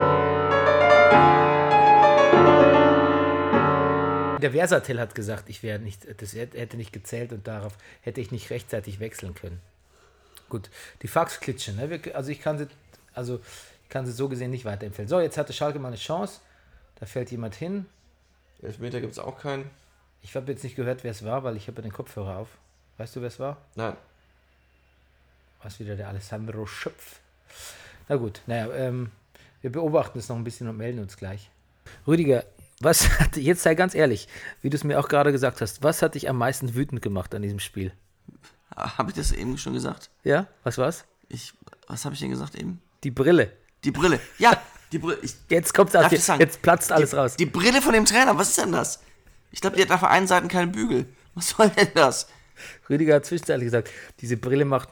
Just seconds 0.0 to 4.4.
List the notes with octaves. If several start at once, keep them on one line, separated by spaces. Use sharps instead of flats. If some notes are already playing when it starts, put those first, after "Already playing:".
Already playing: F#2 D3 B4
C#5
D5
F5
D5
F5
F2 D3 G#5
G#5
G#5
D5
C#5
F#2 D3 F4
D4
C#4
D4
F#2 D3 C#4